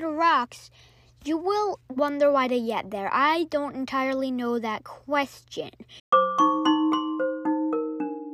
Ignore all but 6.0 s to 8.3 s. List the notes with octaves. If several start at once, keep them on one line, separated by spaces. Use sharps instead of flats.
C5 D6
D#4 C#6
D#4 C6
G#4 C6
C5
D#4
A#4
D4